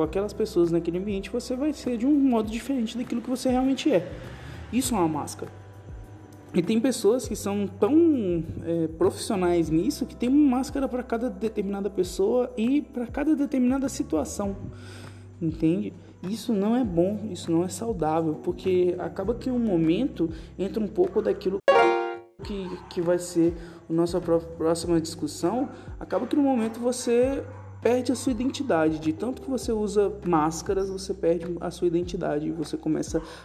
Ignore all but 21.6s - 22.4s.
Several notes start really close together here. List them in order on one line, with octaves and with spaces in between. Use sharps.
C#5 G4 A#4 F5 F4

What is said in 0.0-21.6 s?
aquelas pessoas naquele ambiente, você vai ser de um modo diferente daquilo que você realmente é. Isso é uma máscara. E tem pessoas que são tão é, profissionais nisso que tem uma máscara para cada determinada pessoa e para cada determinada situação entende? Isso não é bom, isso não é saudável, porque acaba que um momento entra um pouco daquilo